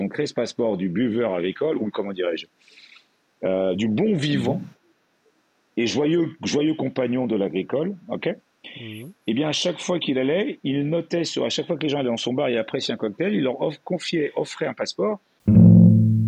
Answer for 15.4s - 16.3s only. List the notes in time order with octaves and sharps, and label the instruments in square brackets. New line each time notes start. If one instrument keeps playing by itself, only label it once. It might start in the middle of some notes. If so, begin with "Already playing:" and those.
[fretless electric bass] G#2
[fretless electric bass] A2 [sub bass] F3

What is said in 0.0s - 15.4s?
On crée ce passeport du buveur agricole, ou comment dirais-je, euh, du bon vivant et joyeux, joyeux compagnon de l'agricole, ok? Mhm. Eh bien, à chaque fois qu'il allait, il notait sur, à chaque fois que les gens allaient dans son bar et appréciaient un cocktail, il leur confiait, offrait un passeport